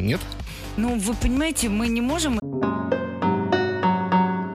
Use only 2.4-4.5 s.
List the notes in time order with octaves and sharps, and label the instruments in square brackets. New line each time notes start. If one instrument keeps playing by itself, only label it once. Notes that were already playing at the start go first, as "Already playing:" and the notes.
[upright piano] C#3
C3
[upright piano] F#2 A#2 [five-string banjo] G#3
[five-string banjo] C5
[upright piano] G#2 C3 [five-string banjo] F#3
[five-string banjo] F#4
F#3
F#3